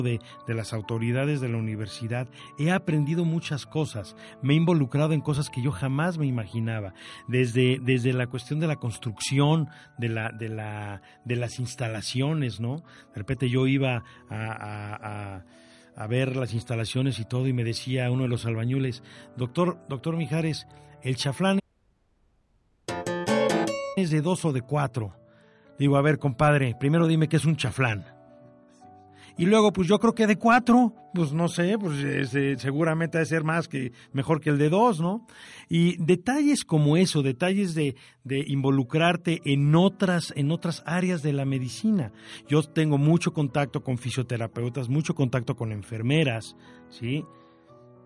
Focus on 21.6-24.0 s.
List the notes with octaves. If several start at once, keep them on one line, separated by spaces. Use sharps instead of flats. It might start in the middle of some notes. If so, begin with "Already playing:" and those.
F2 F3
F3
C3 A3 C#4 C5 C#5
A#2 E3 F3 A3 G4 G#4
C#5